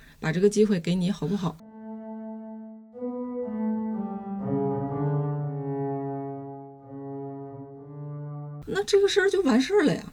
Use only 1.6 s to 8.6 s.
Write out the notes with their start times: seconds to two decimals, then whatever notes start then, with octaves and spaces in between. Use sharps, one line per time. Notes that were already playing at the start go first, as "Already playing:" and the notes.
Already playing: A3
2.95 B3
3.43 A3
3.92 G3
4.40 C#3
4.88 D3
5.37 C#3
6.81 C#3
7.78 D3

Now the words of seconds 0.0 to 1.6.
把这个机会给你，好不好？